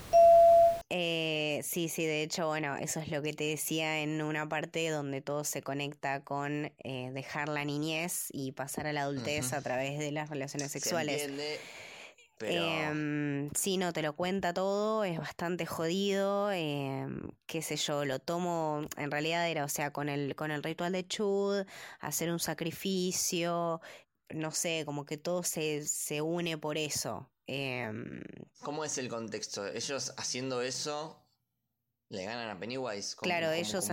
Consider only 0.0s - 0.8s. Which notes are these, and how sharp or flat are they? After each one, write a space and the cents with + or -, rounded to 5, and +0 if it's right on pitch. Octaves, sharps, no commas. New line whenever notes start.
E5 +45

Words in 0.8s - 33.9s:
Eh, sí, sí, de hecho, bueno, eso es lo que te decía en una parte donde todo se conecta con eh, dejar la niñez y pasar a la adultez a través de las relaciones sexuales. Se entiende, pero... Em, sí, no, te lo cuenta todo, es bastante jodido, em, qué sé yo, lo tomo, en realidad era, o sea, con el, con el ritual de Chud, hacer un sacrificio, no sé, como que todo se, se une por eso. Em, ¿Cómo es el contexto? Ellos haciendo eso le ganan a Pennywise. ¿Cómo- Claro, cómo- ellos cómo?